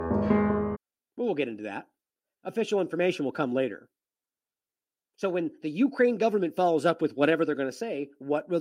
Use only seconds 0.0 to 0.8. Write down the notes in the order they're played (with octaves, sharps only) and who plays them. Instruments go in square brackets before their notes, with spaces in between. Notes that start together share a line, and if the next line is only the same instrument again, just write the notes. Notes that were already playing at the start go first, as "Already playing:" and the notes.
Already playing: [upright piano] E2
G#1
G#3
G#3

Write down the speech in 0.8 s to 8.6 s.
Well, we'll get into that. Official information will come later. So when the Ukraine government follows up with whatever they're going to say, what will